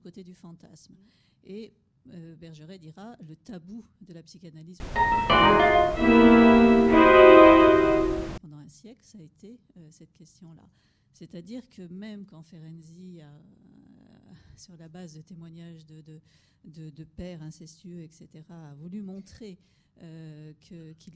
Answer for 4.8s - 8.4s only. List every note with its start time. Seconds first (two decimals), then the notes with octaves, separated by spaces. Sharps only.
4.96 A#5
5.12 E5
5.30 E3 F#4 D5 C6
5.42 D#4 G#4
5.59 F4
5.97 A#3 B3 E4 G4 E5
6.91 E4 F#4 G4 C5 D#5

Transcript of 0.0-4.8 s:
côté du fantasme. Et euh, Bergeret dira le tabou de la psychanalyse